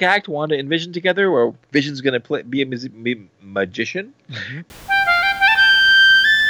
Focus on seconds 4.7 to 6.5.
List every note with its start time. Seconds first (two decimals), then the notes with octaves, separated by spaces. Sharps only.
4.89 G5
5.06 F5
5.23 G5
5.40 G5
5.48 A5
5.57 G6
6.25 A6